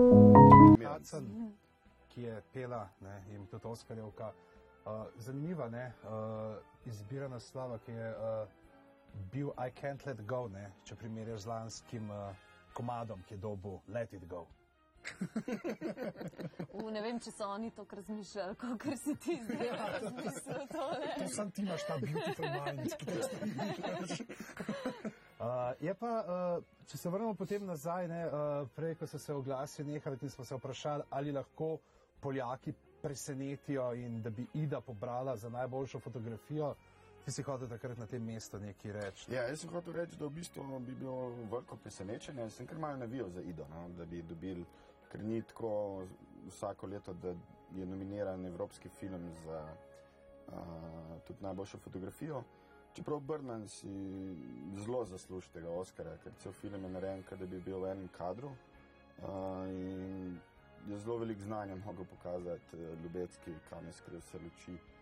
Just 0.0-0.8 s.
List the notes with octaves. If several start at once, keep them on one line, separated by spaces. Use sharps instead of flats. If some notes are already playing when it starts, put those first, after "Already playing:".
Already playing: B3
G#2
C#3 A#5
B5
D#4